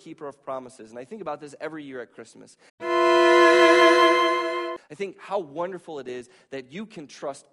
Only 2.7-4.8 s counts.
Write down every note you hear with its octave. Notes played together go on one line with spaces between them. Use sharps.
F4 B4 E5 C6